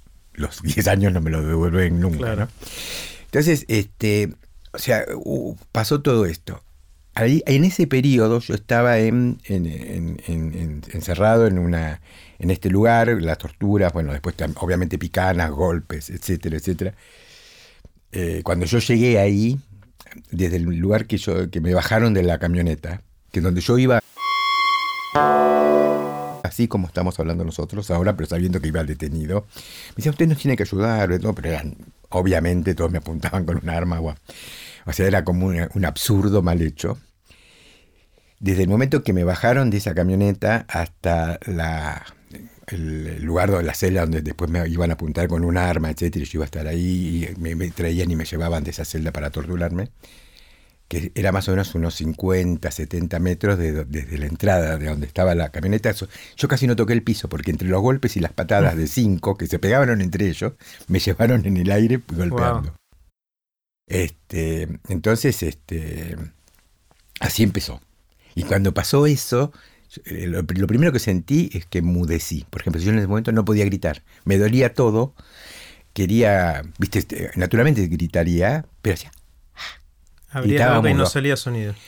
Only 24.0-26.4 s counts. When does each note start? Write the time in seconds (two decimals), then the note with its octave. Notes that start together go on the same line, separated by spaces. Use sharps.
24.19 C6 C#6
25.15 D2 D3 F#4 B4